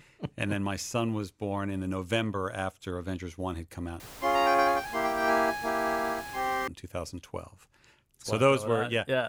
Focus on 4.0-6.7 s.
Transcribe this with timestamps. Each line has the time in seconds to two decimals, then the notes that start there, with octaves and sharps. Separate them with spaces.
4.22 C#4 F4 G#4 C6
4.34 A#5
4.46 G5
4.58 G5
4.66 G#5
4.75 G5
4.84 G#5
4.92 A#3 E4 G4 C6
5.04 G5
5.16 G5
5.27 G#5
5.63 A#3 E4 G4
6.33 C4 G4 C6